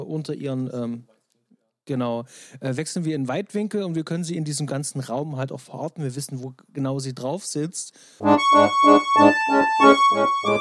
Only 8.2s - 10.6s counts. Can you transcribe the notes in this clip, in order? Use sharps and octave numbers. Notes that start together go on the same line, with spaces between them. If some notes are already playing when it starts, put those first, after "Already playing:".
G#2 G#3 D4
C#6
G#2 G#3 D4
G#2 G#3 D4
G#2 G#3 D4 A5
A2 G#3 C#4
A2 G#3 C#4 C#6
A2 G#3 C#4
A2 G#3 D6